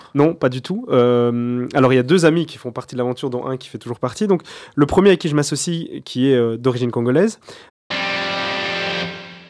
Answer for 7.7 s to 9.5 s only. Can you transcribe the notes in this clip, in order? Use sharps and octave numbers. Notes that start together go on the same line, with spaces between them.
F2 G3